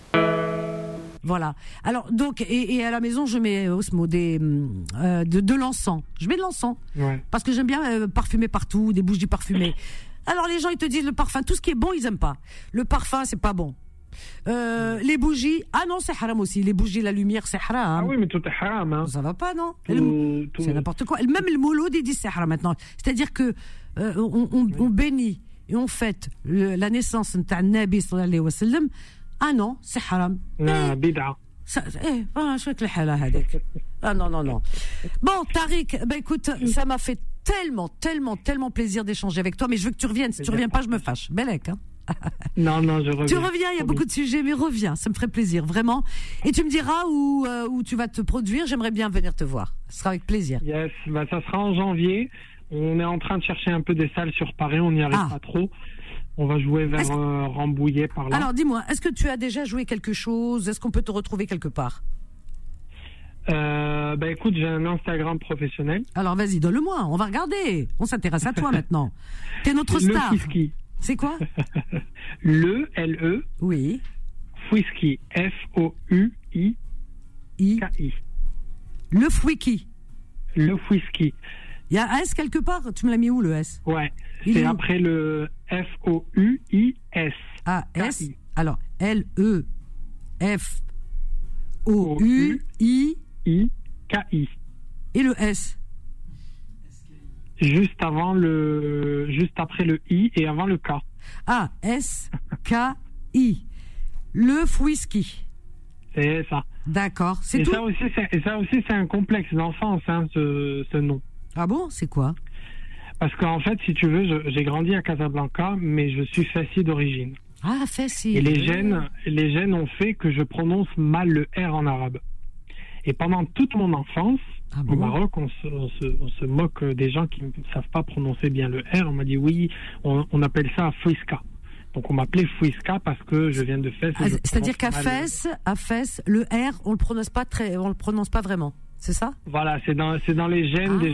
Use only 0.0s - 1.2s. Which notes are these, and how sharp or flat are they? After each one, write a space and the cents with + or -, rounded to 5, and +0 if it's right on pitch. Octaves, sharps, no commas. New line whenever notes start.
E3 +0 G#3 +45